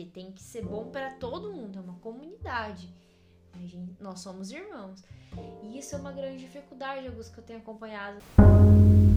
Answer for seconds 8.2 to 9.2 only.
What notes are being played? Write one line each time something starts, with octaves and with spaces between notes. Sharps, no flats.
G#1 F#2 G#3